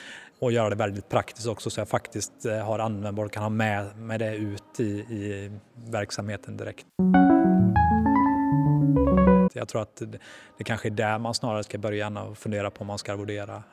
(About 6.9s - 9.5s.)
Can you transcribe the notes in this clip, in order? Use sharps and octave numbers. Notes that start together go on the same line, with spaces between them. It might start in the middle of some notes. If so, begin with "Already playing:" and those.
F#3
C#4 F#5
E4
F#3
A2
E2 G#5
A3
C#4 A5
B5
C#4
A5
C#4
D3
D3
C#4
C#2 B4
C#5
F#3
C#5
F#3 B4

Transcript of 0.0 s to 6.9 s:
och göra det väldigt praktiskt också så jag faktiskt eh, har användbart och kan ha med, med det ut i, i verksamheten direkt.